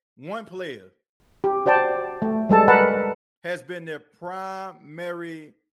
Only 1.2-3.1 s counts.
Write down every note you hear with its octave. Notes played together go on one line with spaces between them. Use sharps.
G4
F#4 C5 D5 G5 A5
A3
G3 G#3 A4 A5
A#4 B4 F#5 A5 B5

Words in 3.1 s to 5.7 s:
has been their primary